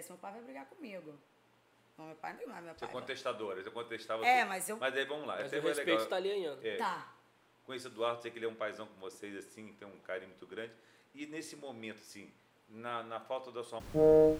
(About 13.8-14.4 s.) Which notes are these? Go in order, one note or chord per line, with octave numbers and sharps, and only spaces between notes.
D#3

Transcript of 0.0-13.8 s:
isso, meu pai vai brigar comigo. Não, meu pai não vai, meu Você é pai. contestadora, você contestava É, tudo. mas eu- Mas aí vamos lá. Mas aí o respeito legal. tá ali ainda. É. Tá. Conheço o Eduardo, sei que ele é um paizão com vocês, assim, tem um carinho muito grande. E nesse momento, assim, na, na falta da sua